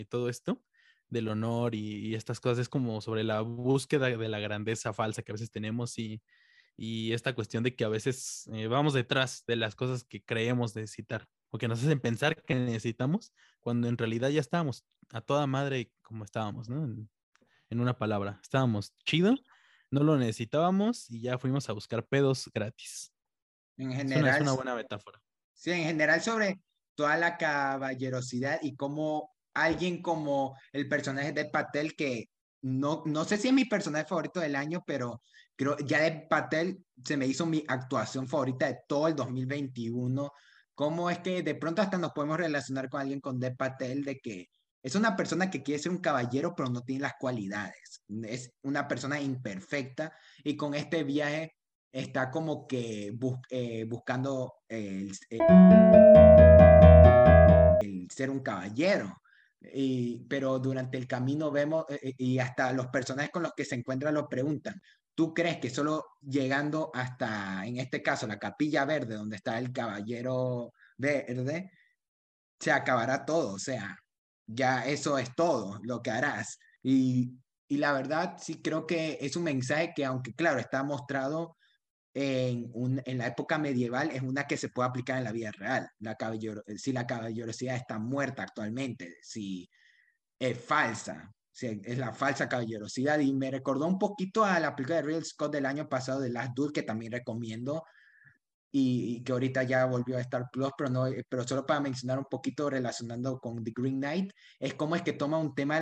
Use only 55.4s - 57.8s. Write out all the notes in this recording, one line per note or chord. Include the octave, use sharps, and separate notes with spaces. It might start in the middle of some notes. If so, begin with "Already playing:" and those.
Already playing: E4 E5
F#3
A3
A3 D#5
E2
E2
E2
E2
B2
E2
E2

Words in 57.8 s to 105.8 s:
ser un caballero. Y, pero durante el camino vemos, eh, eh, y hasta los personajes con los que se encuentran lo preguntan, ¿tú crees que solo llegando hasta, en este caso, la capilla verde, donde está el caballero verde, se acabará todo? O sea, ya eso es todo lo que harás. Y, y la verdad, sí creo que es un mensaje que, aunque claro, está mostrado en, un, en la época medieval, es una que se puede aplicar en la vida real. La si la caballerosidad está muerta actualmente, si es falsa, si es la falsa caballerosidad. Y me recordó un poquito a la película de Real Scott del año pasado de Last Duel, que también recomiendo. Y, y, que ahorita ya volvió a Star Plus, pero, no, pero solo para mencionar un poquito relacionando con The Green Knight, es como es que toma un tema de